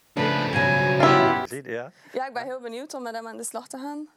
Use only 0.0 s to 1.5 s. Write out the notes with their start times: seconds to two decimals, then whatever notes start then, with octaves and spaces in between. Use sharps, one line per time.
0.17 C#3 F3 A3 D4 B4
0.53 G2 B2 F#3 G#5
1.00 B3 E4 F4 G4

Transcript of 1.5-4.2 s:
gezien. Ja. ja, ik ben heel benieuwd om met hem aan de slag te gaan.